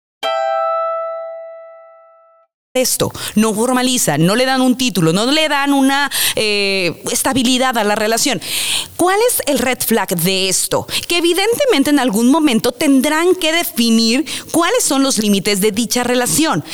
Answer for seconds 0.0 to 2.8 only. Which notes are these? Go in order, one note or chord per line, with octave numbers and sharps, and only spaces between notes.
E5 G5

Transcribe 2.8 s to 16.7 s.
esto, no formalizan, no le dan un título, no le dan una eh, estabilidad a la relación. ¿Cuál es el red flag de esto? Que evidentemente en algún momento tendrán que definir cuáles son los límites de dicha relación.